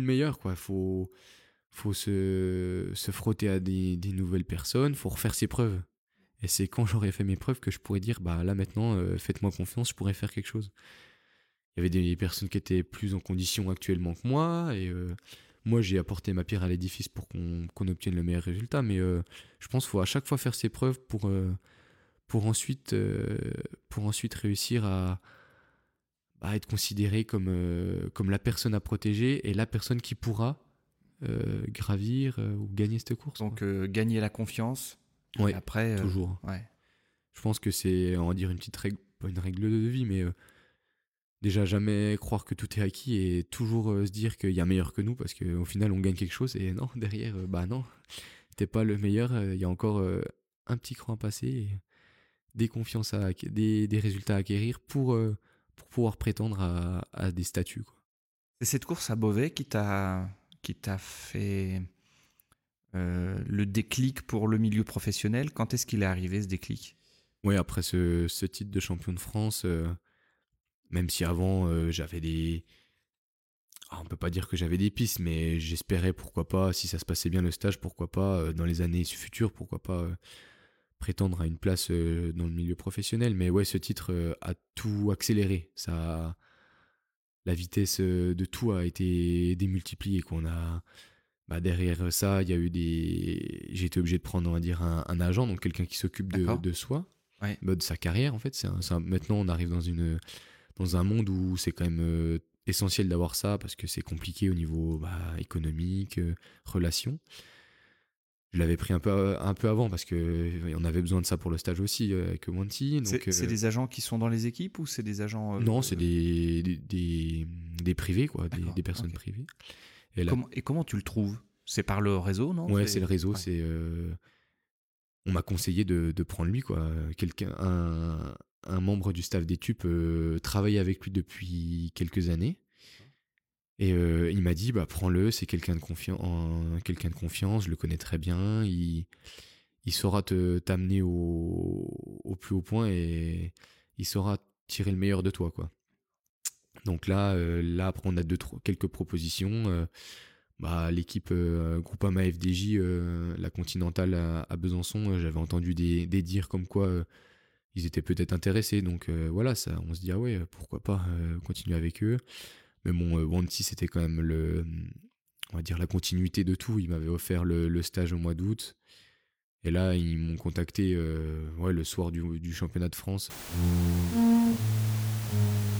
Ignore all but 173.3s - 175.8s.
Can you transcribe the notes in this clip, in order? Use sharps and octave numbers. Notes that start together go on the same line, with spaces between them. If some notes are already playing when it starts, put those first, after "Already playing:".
F2
A#3
A2
G#2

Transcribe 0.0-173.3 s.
le meilleur quoi faut faut se se frotter à des, des nouvelles personnes faut refaire ses preuves et c'est quand j'aurais fait mes preuves que je pourrais dire bah là maintenant euh, faites-moi confiance je pourrais faire quelque chose il y avait des personnes qui étaient plus en condition actuellement que moi et euh, moi j'ai apporté ma pierre à l'édifice pour qu'on obtienne le meilleur résultat mais euh, je pense qu'il faut à chaque fois faire ses preuves pour pour ensuite pour ensuite réussir à à être considéré comme euh, comme la personne à protéger et la personne qui pourra euh, gravir euh, ou gagner cette course. Donc gagner la confiance. Ouais. après toujours. Ouais. Je pense que c'est on va dire une petite règle pas une règle de vie mais déjà jamais croire que tout est acquis et toujours se dire qu'il y a meilleur que nous parce qu'au final on gagne quelque chose et non derrière bah non t'es pas le meilleur il y a encore un petit cran à passer des confiances à des, des résultats à acquérir pour pour pouvoir prétendre à, à des statuts quoi. C'est cette course à Beauvais qui t'a qui t'a fait euh, le déclic pour le milieu professionnel. Quand est-ce qu'il est arrivé ce déclic? Oui, après ce, ce, titre de champion de France, euh, même si avant euh, j'avais des, ah, on peut pas dire que j'avais des pistes, mais j'espérais pourquoi pas, si ça se passait bien le stage, pourquoi pas euh, dans les années futures, pourquoi pas euh, prétendre à une place dans le milieu professionnel. Mais ouais, ce titre a tout accéléré. Ça, la vitesse de tout a été démultipliée. Qu'on a bah derrière ça, il y a eu des. J'ai été obligé de prendre, on va dire, un, un agent, donc quelqu'un qui s'occupe de, de soi, ouais. bah, de sa carrière en fait. C'est maintenant, on arrive dans une dans un monde où c'est quand même euh, essentiel d'avoir ça parce que c'est compliqué au niveau bah, économique, euh, relations. Je l'avais pris un peu un peu avant parce que on avait besoin de ça pour le stage aussi euh, avec Monty. C'est euh, des agents qui sont dans les équipes ou c'est des agents Non, c'est des, des, des des privés quoi, des, des personnes okay. privées. Et, là, comment, et comment tu le trouves? C'est par le réseau, non? Ouais, c'est le réseau. Ouais. C'est euh, on m'a conseillé de, de prendre lui quoi, quelqu'un, un, un membre du staff d'études euh, travaillait avec lui depuis quelques années. Et euh, il m'a dit bah prends-le, c'est quelqu'un de confiance, de confiance, je le connais très bien, il il saura t'amener au, plus haut point et il saura tirer le meilleur de toi quoi. Donc là euh, là après on a deux quelques propositions bah l'équipe Groupama FDJ la Continentale à, Besançon, j'avais entendu des des dires comme quoi ils étaient peut-être intéressés donc voilà ça on se dit ah ouais pourquoi pas continuer avec eux mais bon, euh, c'était quand même le, on va dire la continuité de tout. Il m'avait offert le, stage au mois d'août. Et là, ils m'ont contacté, euh, ouais, le soir du, championnat de France.